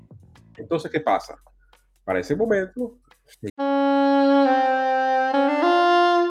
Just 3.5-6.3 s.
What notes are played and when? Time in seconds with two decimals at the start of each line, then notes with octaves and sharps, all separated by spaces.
3.59 C#4
4.46 C4
5.33 C#4
5.48 D4
5.62 F4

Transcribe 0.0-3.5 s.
Entonces, ¿qué pasa? Para ese momento se